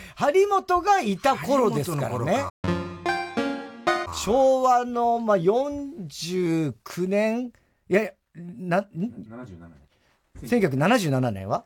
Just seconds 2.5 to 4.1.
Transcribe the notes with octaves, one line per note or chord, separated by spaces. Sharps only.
F#2 F3
F4 G5
A#3 C#4
F4 D#5 F#5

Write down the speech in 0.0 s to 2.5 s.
張本がいた頃ですからね。